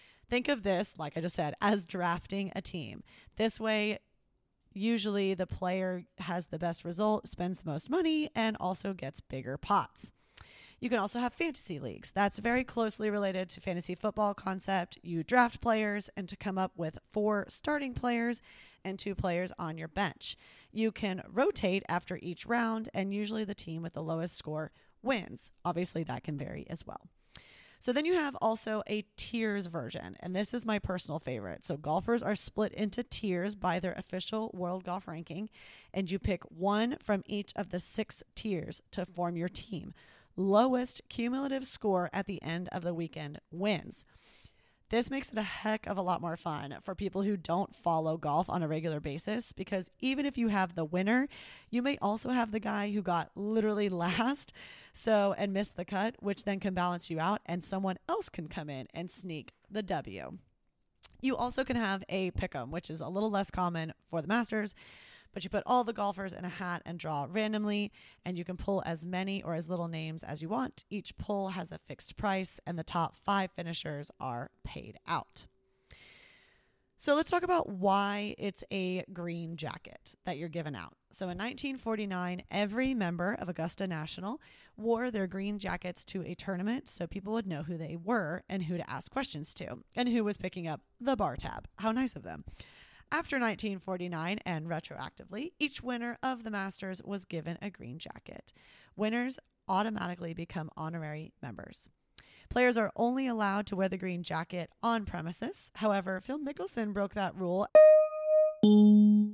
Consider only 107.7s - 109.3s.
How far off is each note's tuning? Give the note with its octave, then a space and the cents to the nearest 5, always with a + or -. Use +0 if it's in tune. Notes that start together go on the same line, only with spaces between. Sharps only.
D#5 -10
G#3 +15